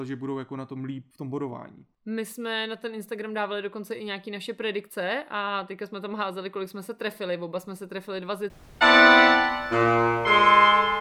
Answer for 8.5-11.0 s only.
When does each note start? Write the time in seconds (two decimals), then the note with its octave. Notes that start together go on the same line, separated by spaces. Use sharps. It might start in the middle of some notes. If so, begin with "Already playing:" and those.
8.81 B3 C4 E4 D5 F#5 A5
9.71 A#2
10.25 G#3 A4 C6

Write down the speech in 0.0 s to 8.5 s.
že budou jako na tom líp v tom bodování. My jsme na ten Instagram dávali dokonce i nějaké naše predikce a teďka jsme tam házeli, kolik jsme se trefili. Oba jsme se trefili dva ze